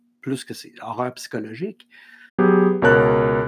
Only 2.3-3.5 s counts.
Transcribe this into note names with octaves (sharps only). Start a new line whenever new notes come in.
F#3 B3 G4 G#4
C#2 B2 A#4 C#5 A5 F#6